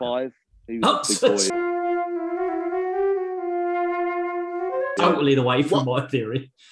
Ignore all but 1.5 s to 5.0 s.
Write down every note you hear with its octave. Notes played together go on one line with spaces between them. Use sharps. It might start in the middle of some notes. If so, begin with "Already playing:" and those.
Already playing: F4
F4
F4
E4
F4
F#4
E4
F4
F#4
G4
F#4
F4
F4
F#4
C5
C#5